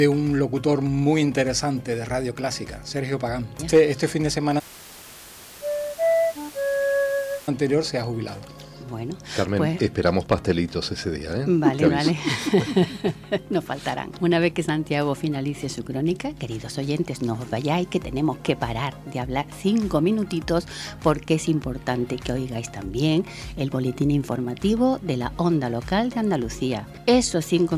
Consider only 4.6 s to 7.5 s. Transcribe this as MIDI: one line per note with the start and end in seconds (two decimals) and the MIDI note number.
5.62 5.92 74
5.97 6.29 76
6.34 6.47 62
6.54 7.32 73